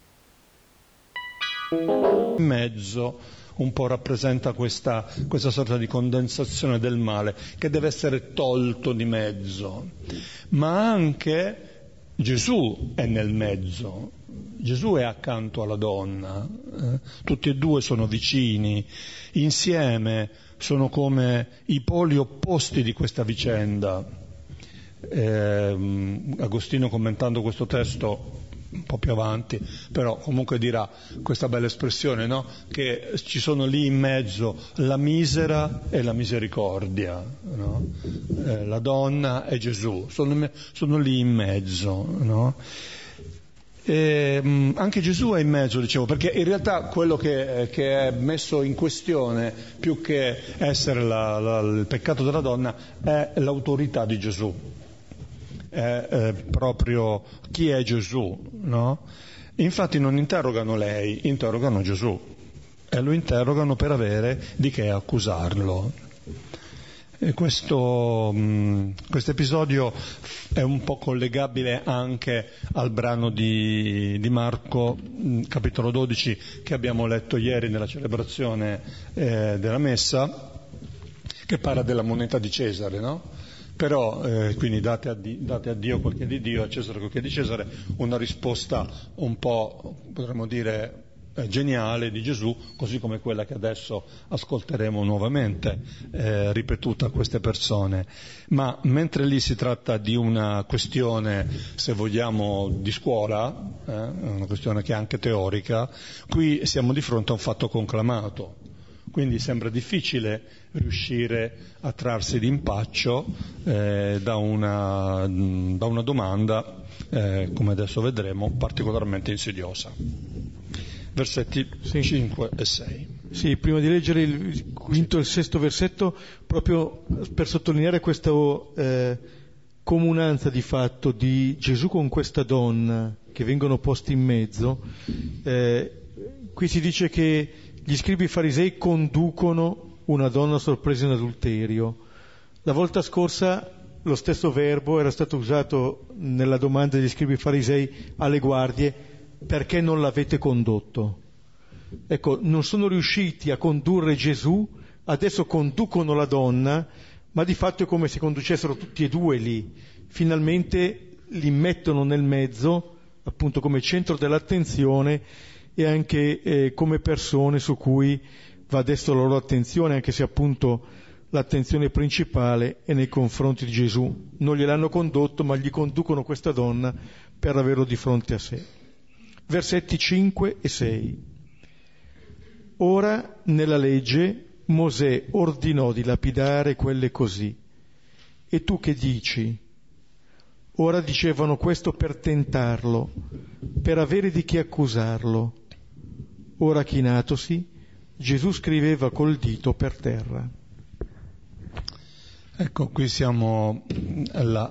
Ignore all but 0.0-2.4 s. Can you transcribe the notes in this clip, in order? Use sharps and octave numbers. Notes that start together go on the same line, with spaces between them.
B5
D6 D#6 F#6 G#6 B6
E3
G#3 C4
G3 G#3 A#3 C#4 E4
A#3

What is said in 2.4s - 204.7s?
mezzo un po' rappresenta questa, questa sorta di condensazione del male che deve essere tolto di mezzo, ma anche Gesù è nel mezzo, Gesù è accanto alla donna, eh? tutti e due sono vicini, insieme sono come i poli opposti di questa vicenda. Eh, Agostino commentando questo testo un po' più avanti, però comunque dirà questa bella espressione, no? che ci sono lì in mezzo la misera e la misericordia, no? eh, la donna e Gesù, sono, sono lì in mezzo. No? E, mh, anche Gesù è in mezzo, dicevo, perché in realtà quello che, che è messo in questione, più che essere la, la, il peccato della donna, è l'autorità di Gesù è eh, proprio chi è Gesù, no? Infatti non interrogano lei, interrogano Gesù e lo interrogano per avere di che accusarlo. E questo mm, episodio è un po' collegabile anche al brano di, di Marco, mm, capitolo 12, che abbiamo letto ieri nella celebrazione eh, della messa, che parla della moneta di Cesare, no? Però eh, quindi date a, Dio, date a, Dio quel che è di Dio, a Cesare quel che è di Cesare, una risposta un po', potremmo dire, eh, geniale di Gesù, così come quella che adesso ascolteremo nuovamente, eh, ripetuta a queste persone. Ma mentre lì si tratta di una questione, se vogliamo, di scuola, eh, una questione che è anche teorica, qui siamo di fronte a un fatto conclamato quindi sembra difficile riuscire a trarsi d'impaccio eh, da, una, da, una, domanda, eh, come adesso vedremo, particolarmente insidiosa. Versetti sì. 5 e 6. Sì, prima di leggere il quinto e il sesto versetto, proprio per sottolineare questa eh, comunanza di fatto di Gesù con questa donna che vengono posti in mezzo, eh, qui si dice che gli scribi farisei conducono una donna sorpresa in adulterio. La volta scorsa lo stesso verbo era stato usato nella domanda degli scribi farisei alle guardie perché non l'avete condotto. Ecco, non sono riusciti a condurre Gesù, adesso conducono la donna, ma di fatto è come se conducessero tutti e due lì. Finalmente li mettono nel mezzo appunto come centro dell'attenzione e anche eh, come persone su cui va adesso la loro attenzione, anche se appunto l'attenzione principale è nei confronti di Gesù. Non gliel'hanno condotto, ma gli conducono questa donna per averlo di fronte a sé. Versetti 5 e 6. Ora nella legge Mosè ordinò di lapidare quelle così. E tu che dici? Ora dicevano questo per tentarlo, per avere di chi accusarlo. Ora chinatosi, Gesù scriveva col dito per terra. Ecco, qui siamo alla,